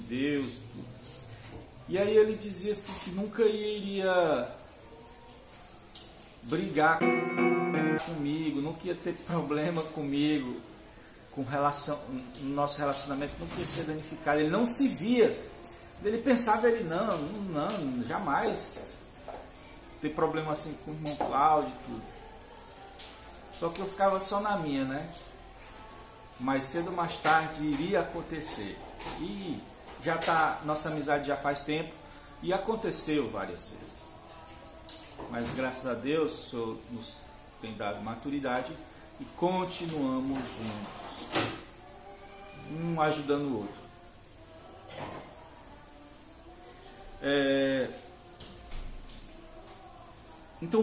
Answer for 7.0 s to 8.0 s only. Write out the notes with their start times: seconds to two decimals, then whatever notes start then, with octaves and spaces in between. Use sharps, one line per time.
7.01 F3 B3 F#4
7.37 F3 B3 F#4
7.74 D#3 A#3 D#4